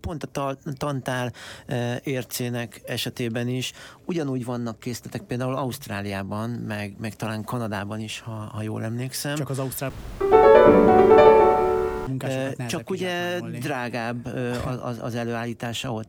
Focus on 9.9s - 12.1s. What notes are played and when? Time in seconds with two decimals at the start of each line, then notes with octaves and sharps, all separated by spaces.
10.21 G4
10.32 F#4 A4
10.43 A4 C#5
10.55 B4 D5
10.65 G2 F#3 A3
10.88 F#4
10.99 G4
11.10 F#4 A4
11.18 D5
11.25 A4 C#5
11.40 F#4 A4